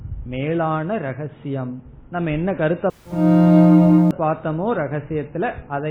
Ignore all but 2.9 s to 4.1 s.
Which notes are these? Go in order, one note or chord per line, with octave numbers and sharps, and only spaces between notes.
F3 D#4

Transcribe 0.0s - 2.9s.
மேலான ரகசியம். நம்ம என்ன கருத்தை